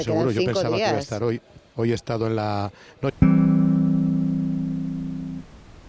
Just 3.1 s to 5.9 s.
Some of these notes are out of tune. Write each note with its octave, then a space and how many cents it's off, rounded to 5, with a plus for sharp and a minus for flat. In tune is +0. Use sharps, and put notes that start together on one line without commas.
E3 +0 G3 -20 C4 +0